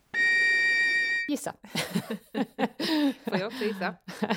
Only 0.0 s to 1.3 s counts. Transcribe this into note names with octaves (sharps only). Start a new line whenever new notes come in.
A#6 D7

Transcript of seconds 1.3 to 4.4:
gissa. får jag också gissa.